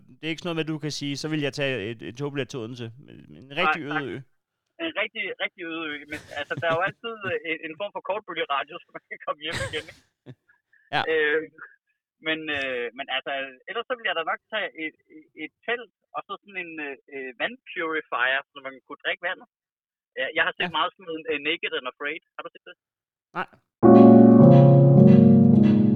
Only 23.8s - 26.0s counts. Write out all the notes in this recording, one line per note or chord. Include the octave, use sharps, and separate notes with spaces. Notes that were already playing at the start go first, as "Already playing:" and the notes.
A#2 G#3 C#4 F#4
C#3 F3 C4
G#2 F#3 A#3
A#2 G#3 D#4